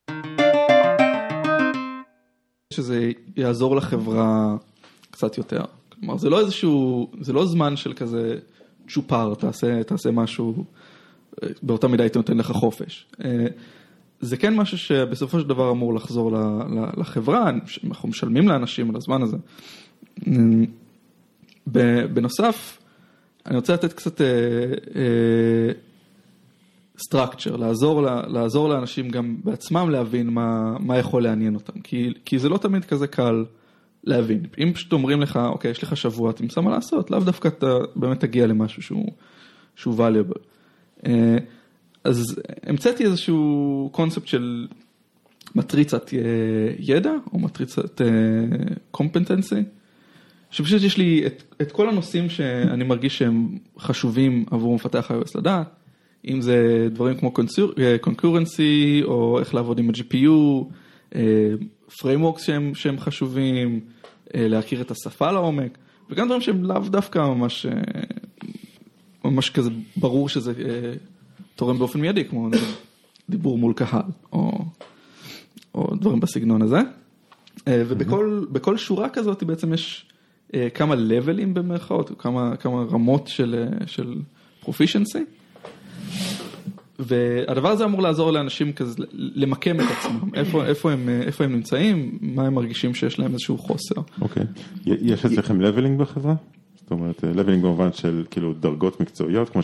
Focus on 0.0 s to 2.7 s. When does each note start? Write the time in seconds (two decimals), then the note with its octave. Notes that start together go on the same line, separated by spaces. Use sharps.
0.08 D#3
0.24 D#3
0.38 D4 D5 F5
0.53 D4
0.69 C4 D5 F5
0.83 F3
0.99 C4 D#5 G5
1.13 A3
1.30 D#3
1.44 D#4
1.59 C4
1.74 C4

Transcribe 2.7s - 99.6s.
שזה יעזור לחברה קצת יותר. כלומר, זה לא איזשהו, זה לא זמן של כזה צ'ופר, תעשה, תעשה משהו, אה, באותה מידה הייתי נותן לך חופש. אה, זה כן משהו שבסופו של דבר אמור לחזור לחברה, אנחנו משלמים לאנשים על הזמן הזה. בנוסף, אני רוצה לתת קצת אה, structure, לעזור, לעזור לאנשים גם בעצמם להבין מה, מה יכול לעניין אותם, כי, כי זה לא תמיד כזה קל להבין. אם פשוט אומרים לך, אוקיי, יש לך שבוע, תמצא מה לעשות, לאו דווקא אתה באמת תגיע למשהו שהוא, שהוא valuable. אה, אז המצאתי איזשהו קונספט של מטריצת אה, ידע או מטריצת קומפטנסי, שפשוט יש לי את, את כל הנושאים שאני מרגיש שהם חשובים עבור מפתח iOS לדעת, אם זה דברים כמו קונקורנסי או איך לעבוד עם ה-GPU, frameworks שהם, שהם חשובים, להכיר את השפה לעומק, וגם דברים שהם לאו דווקא ממש, ממש כזה ברור שזה תורם באופן מיידי, כמו דיבור מול קהל, או, או דברים בסגנון הזה. ובכל שורה כזאת בעצם יש כמה לבלים במרכאות, כמה, כמה רמות של, של proficiency. והדבר הזה אמור לעזור לאנשים כזה למקם את עצמם, איפה, איפה, הם, איפה הם נמצאים, מה הם מרגישים שיש להם איזשהו חוסר. אוקיי, יש אצלכם leveling בחברה? זאת אומרת, leveling במובן של כאילו דרגות מקצועיות, כמו